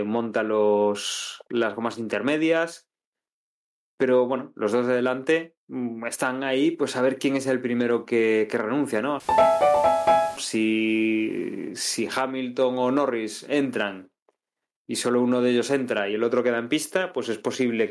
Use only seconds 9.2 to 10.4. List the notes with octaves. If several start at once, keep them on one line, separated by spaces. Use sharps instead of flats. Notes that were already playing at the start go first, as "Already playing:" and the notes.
A5
E5 G#5
D5 F#5
A5
E5 G#5
E5 G#5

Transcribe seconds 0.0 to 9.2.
monta los, las gomas intermedias. Pero bueno, los dos de delante mm, están ahí, pues a ver quién es el primero que, que renuncia, ¿no?